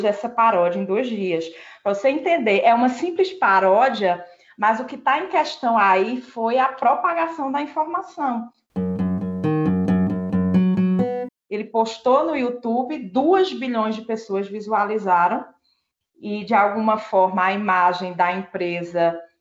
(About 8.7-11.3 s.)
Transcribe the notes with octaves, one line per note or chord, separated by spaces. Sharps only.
F#2
F#2
F#2
D#3
F#2
F#2
F#2
F#2
F#3
F#3
B3